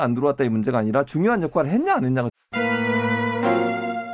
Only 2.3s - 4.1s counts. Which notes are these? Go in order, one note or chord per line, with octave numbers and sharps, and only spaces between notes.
A2 A#3 B4 F5 F6
F3 F#3 C4 F5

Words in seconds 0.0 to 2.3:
안 들어왔다 이 문제가 아니라 중요한 역할을 했냐 안 했냐가